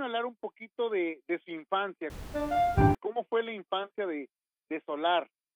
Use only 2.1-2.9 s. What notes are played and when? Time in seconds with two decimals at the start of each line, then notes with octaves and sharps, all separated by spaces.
2.34 D4
2.51 F5
2.77 G#1 F#2 D4 G4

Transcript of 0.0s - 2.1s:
me hablara un poquito de, de su infancia.